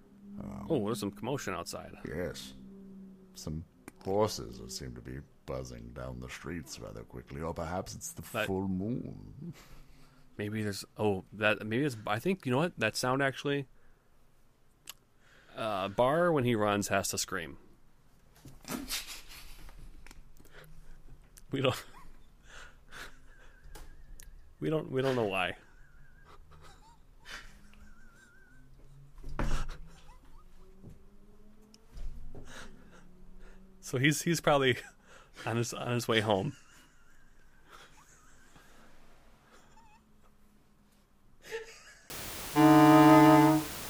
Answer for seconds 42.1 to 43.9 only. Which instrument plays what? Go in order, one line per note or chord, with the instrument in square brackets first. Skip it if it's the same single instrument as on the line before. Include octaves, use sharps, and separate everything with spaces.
[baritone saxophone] D3 [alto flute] D#4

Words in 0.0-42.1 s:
Oh, there's some commotion outside. Yes. Some horses seem to be buzzing down the streets rather quickly, or perhaps it's the That- full moon. Maybe there's oh that maybe it's I think you know what that sound actually. Uh, Bar when he runs has to scream. We don't. We don't. We don't know why. So he's he's probably on his on his way home.